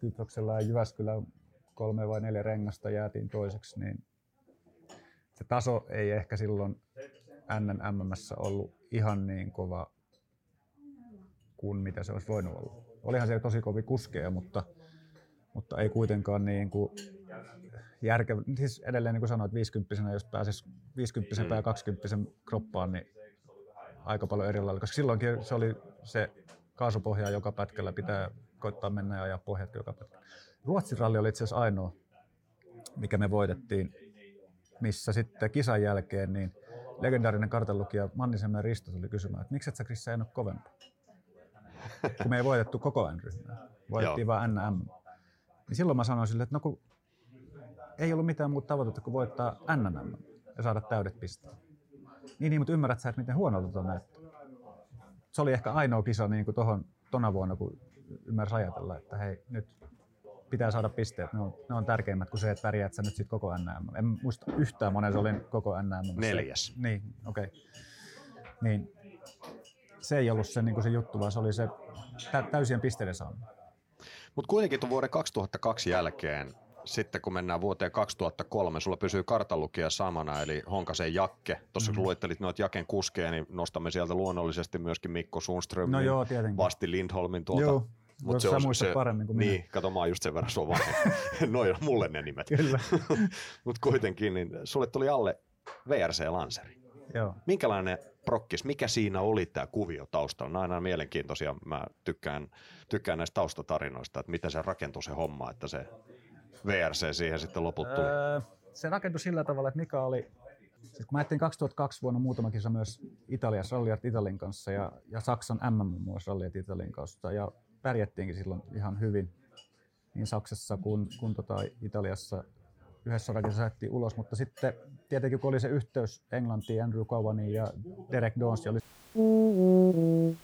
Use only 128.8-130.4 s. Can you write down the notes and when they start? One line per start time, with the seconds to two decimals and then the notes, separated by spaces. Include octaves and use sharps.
129.17 A3
129.55 F#3
129.93 E3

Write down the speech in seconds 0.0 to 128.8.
Kyproksella ja Jyväskylä kolme vai neljä rengasta jäätiin toiseksi, niin se taso ei ehkä silloin NNMMssä ollut ihan niin kova kuin mitä se olisi voinut olla. Olihan se tosi kovin kuskeja, mutta, mutta ei kuitenkaan niin kuin järkevä. Siis edelleen niin kuin sanoit, 50 jos pääsisi 50 ja 20 kroppaan, niin aika paljon eri koska silloinkin se oli se kaasupohja joka pätkällä, pitää koittaa mennä ja ajaa pohjat joka pätkällä. Ruotsin ralli oli itse asiassa ainoa, mikä me voitettiin, missä sitten kisan jälkeen niin legendaarinen kartanlukija Mannisen Risto tuli kysymään, että miksi et sä Krissa ole kovempaa? Kun me ei voitettu koko N-ryhmää. Voitettiin vain NM. Niin silloin mä sanoin sille, että no kun ei ollut mitään muuta tavoitetta kuin voittaa NNM ja saada täydet pisteet. Niin, niin mutta ymmärrät sä, että miten huonolta tuo näyttää. Se oli ehkä ainoa kisa niin kuin tohon, tona vuonna, kun ymmärsi ajatella, että hei, nyt pitää saada pisteet. Ne on, ne on tärkeimmät kuin se, että pärjäät sä nyt sitten koko NM. En muista yhtään monen se oli koko NM. Neljäs. Niin, okei. Okay. Niin, se ei ollut se, niin se juttu, vaan se oli se täysien pisteiden saaminen. Mutta kuitenkin tuon vuoden 2002 jälkeen, sitten kun mennään vuoteen 2003, sulla pysyy kartalukija samana, eli Honkasen Jakke. Tuossa mm. kun luettelit noita Jaken kuskeja, niin nostamme sieltä luonnollisesti myöskin Mikko Sundström, no joo, Basti Lindholmin tuolta. Joo. Mut se on se, paremmin kuin Niin, minä. kato mä oon just sen verran sua Noin on mulle ne nimet. Kyllä. Mutta kuitenkin, niin sulle tuli alle VRC-lanseri. Joo. Minkälainen prokkis, mikä siinä oli tämä kuvio taustalla? Nämä on aina mielenkiintoisia, mä tykkään, tykkään näistä taustatarinoista, että miten se rakentui se homma, että se VRC siihen sitten loput tuli. Öö, se rakentui sillä tavalla, että Mika oli, siis kun mä ajattelin 2002 vuonna muutama kisa myös Italiassa Rally Italin kanssa ja, ja Saksan MM myös Rally Italin kanssa ja pärjättiinkin silloin ihan hyvin niin Saksassa kuin, kuin tota Italiassa yhdessä lähdettiin ulos, mutta sitten tietenkin kun oli se yhteys Englantiin, Andrew Cowaniin ja Derek Dawes oli